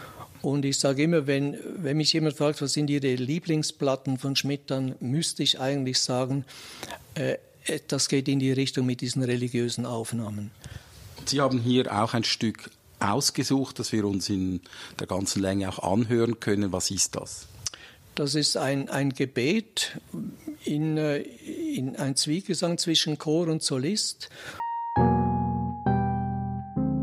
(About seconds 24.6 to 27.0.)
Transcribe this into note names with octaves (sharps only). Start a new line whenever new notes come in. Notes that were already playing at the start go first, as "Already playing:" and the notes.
Already playing: A#5
E2 B2 F#3 A#3 G#5
E2 B2 G3 G5
D2 D3 F3 G#3 C4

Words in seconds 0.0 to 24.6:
Und ich sage immer, wenn, wenn mich jemand fragt, was sind Ihre Lieblingsplatten von Schmidt, dann müsste ich eigentlich sagen, äh, das geht in die Richtung mit diesen religiösen Aufnahmen. Sie haben hier auch ein Stück ausgesucht, das wir uns in der ganzen Länge auch anhören können. Was ist das? Das ist ein, ein Gebet in, äh, in ein Zwiegesang zwischen Chor und Solist.